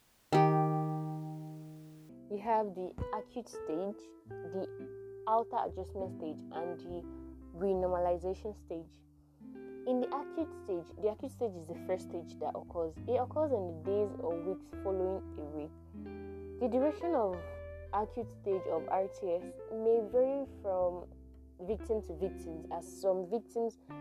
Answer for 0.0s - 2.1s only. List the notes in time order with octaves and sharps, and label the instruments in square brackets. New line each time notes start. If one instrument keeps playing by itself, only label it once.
[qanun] D#3 G4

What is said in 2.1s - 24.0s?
You have the acute stage, the outward adjustment stage, and the renormalization stage. In the acute stage, the acute stage is the first stage that occurs. It occurs in the days or weeks following a rape. The duration of acute stage of RTS may vary from victim to victim, as some victims